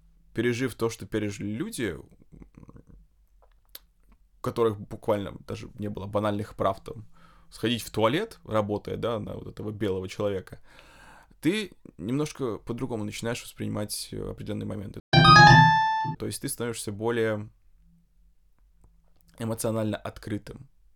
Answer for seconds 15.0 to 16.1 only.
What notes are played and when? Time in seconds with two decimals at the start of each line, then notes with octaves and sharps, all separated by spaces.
15.13 G5
15.25 D#6
15.36 G#5
15.47 A5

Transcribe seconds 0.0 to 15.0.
пережив то, что пережили люди, у которых буквально даже не было банальных прав там, сходить в туалет, работая, да, на вот этого белого человека, ты немножко по-другому начинаешь воспринимать определенные моменты.